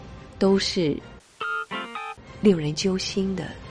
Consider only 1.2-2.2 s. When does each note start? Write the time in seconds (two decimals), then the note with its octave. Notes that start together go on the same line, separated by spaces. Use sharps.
1.41 A4 D#6 F6
1.71 G3 A3 C4 F4
1.84 A#3
1.95 A4 G5 G#5 D#6